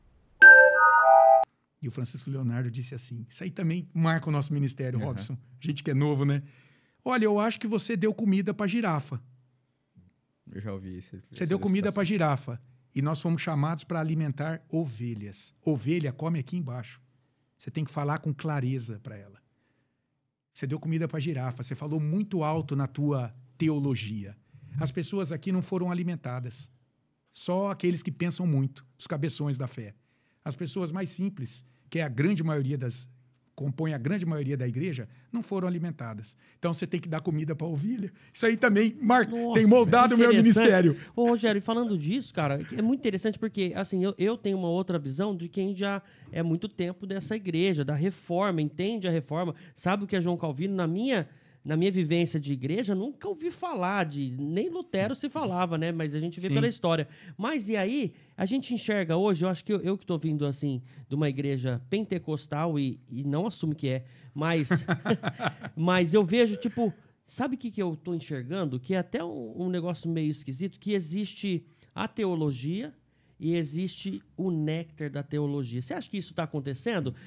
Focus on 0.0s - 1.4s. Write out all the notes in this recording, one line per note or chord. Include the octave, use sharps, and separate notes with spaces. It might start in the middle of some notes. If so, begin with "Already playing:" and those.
C5 D5 A5 G6
A#5 D#6 F#6
E5 G5 G#5